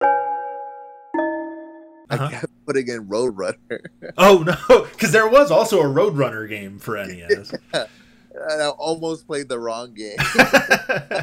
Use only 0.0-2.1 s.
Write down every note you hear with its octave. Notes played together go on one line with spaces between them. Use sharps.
B4 C#5 G#5
E4 D#5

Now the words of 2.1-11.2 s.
Uh-huh. I kept putting in Road Runner. Oh no, because there was also a Road Runner game for NES. and I almost played the wrong game.